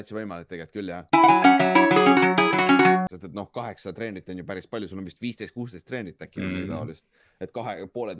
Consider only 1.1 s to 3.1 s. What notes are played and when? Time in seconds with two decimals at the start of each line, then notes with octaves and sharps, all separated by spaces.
1.13 E4 G#5
1.24 F#5
1.28 F#3 G#5
1.44 C#4 F#5
1.59 F#3 E5
1.75 E4 C#5
1.91 F#3
1.96 G#4
2.06 C#4
2.17 F#4
2.22 F#3
2.38 E4 G#4
2.53 F#3
2.58 F#4
2.69 C#4
2.79 F#4
2.85 F#3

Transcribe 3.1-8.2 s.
sest et noh, kaheksa treenerit on ju päris palju, sul on vist viisteist, kuusteist treenerit äkki mm -hmm. taolist. et kahe, pooled